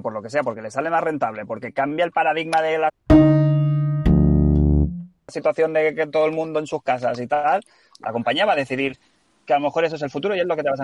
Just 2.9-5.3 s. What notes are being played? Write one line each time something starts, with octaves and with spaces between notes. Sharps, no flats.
D3 D#4
D2 F3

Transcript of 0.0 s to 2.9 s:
por lo que sea, porque le sale más rentable, porque cambia el paradigma de la